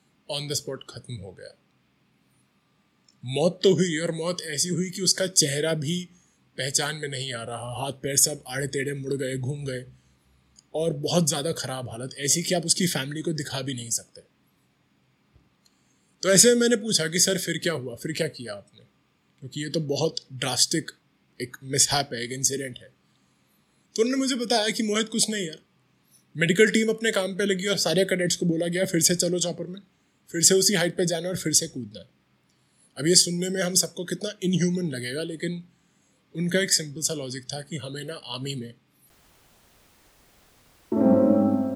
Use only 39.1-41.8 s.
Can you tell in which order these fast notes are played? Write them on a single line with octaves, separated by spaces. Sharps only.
A3 C#4 C4 G#2